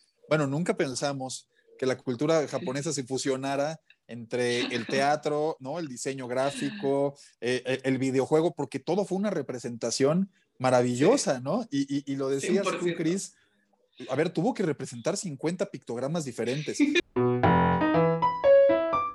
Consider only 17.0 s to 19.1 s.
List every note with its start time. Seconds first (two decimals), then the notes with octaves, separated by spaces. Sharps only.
17.16 B2
17.43 F1
17.81 D#4
17.94 E3
18.22 B5
18.44 C#5
18.69 E4
18.93 D6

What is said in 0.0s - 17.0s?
Bueno, nunca pensamos que la cultura japonesa se fusionara entre el teatro, ¿no? El diseño gráfico, eh, eh, el videojuego, porque todo fue una representación maravillosa, ¿no? Y, lo decías tú, Cris, a ver, tuvo que representar 50 pictogramas diferentes y